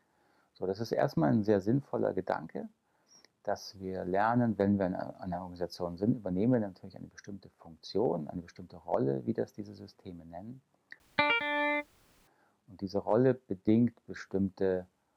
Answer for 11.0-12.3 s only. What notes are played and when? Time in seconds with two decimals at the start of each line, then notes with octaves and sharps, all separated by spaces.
11.19 D4
11.30 A#4
11.41 D4